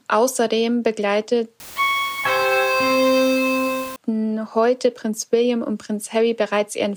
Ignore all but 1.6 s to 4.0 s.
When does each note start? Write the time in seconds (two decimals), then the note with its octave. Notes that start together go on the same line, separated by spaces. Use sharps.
1.76 C#6
2.25 G4 C5 E5 G#5
2.80 C4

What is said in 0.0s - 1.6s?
Außerdem begleitet